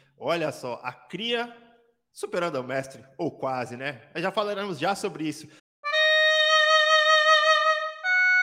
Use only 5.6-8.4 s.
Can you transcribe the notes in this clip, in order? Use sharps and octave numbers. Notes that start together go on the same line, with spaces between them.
D5
D#5
F#5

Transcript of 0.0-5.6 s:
Olha só, a cria superando o mestre, ou quase, né? Já falaremos já sobre isso.